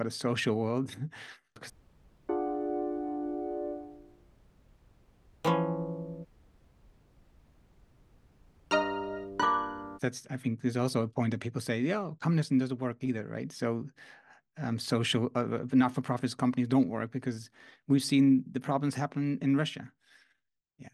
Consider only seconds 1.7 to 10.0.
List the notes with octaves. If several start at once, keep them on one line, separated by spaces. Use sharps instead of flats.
D4 F4 G#4 D5 F#5
E3 F3 C#4
G2 D#5 A#5 F6
A#3 D4 F4 D6 F#6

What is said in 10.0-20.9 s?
that's I think there's also a point that people say, yeah, communism doesn't work either, right? So um, social uh, uh not-for-profit companies don't work because we've seen the problems happen in Russia. Yeah,